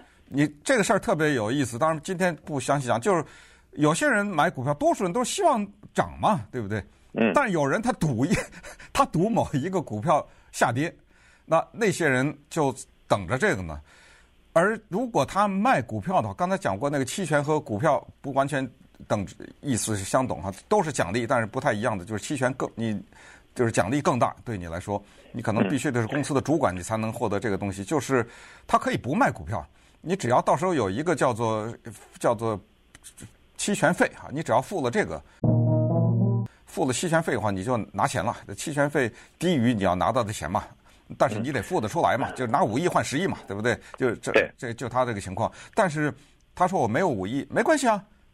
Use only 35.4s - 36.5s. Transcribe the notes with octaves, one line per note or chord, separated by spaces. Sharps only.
A#2 D#3
D#3
A#2 E3
F#3
G3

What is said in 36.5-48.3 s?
付了期权费的话，你就拿钱了。期权费低于你要拿到的钱嘛，但是你得付得出来嘛，就拿五亿换十亿嘛，对不对？就这这就他这个情况。但是他说我没有五亿，没关系啊。